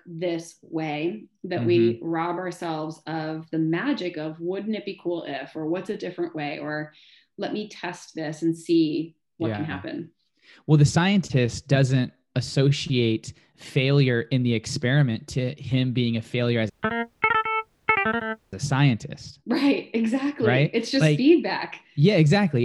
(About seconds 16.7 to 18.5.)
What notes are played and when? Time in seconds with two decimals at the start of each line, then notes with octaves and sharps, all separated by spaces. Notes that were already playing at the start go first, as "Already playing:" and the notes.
16.84 A3
16.91 A#3
17.24 A4
17.30 A#4
17.34 A4
17.45 A4
17.89 A4
17.97 G4
18.05 A3
18.13 A#3
18.21 A3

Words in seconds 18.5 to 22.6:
a scientist. right exactly Right? it's just Like- feedback Yeah, exactly.